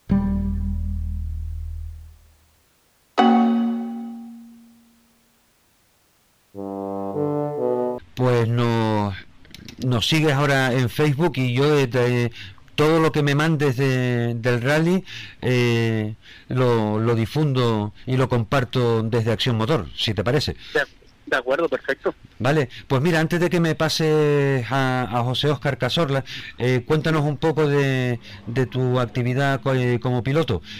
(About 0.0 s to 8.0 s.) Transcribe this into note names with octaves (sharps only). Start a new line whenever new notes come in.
D#1 G3
A#3 C#4 F#4 F#5
G2
D3
B2